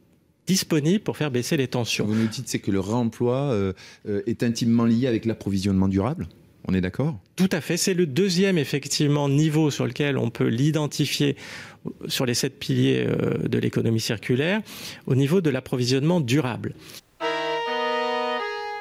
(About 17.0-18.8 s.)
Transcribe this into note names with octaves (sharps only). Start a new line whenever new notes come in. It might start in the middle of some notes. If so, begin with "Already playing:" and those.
D#3 E4 A#4
B3 D#5
G#4